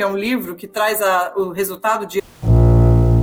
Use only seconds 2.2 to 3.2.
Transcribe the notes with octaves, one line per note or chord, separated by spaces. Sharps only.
A#1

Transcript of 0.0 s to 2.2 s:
é um livro que traz a, o resultado de